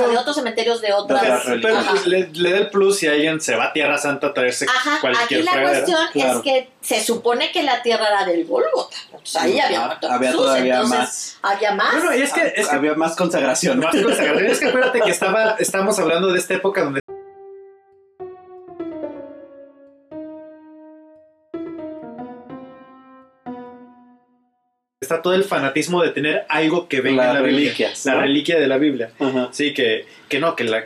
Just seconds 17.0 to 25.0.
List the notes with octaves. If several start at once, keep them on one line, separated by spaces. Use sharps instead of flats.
G4
F#4
F4
E4
D#4
D4
C#4
D#4
E4
E4
D#4
A#3
B3
C4
B3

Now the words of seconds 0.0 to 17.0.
sea, de otros cementerios de otras... Pero, pero le, le da el plus si alguien se va a Tierra Santa a traerse Ajá, aquí la cuestión claro. es que se supone que la tierra era del Gólgota. Pues ahí había Ah, había Jesús, todavía entonces más. había más. Bueno, y es que, es que Había más consagración. Más consagración. Es que acuérdate que estaba, estamos hablando de esta época donde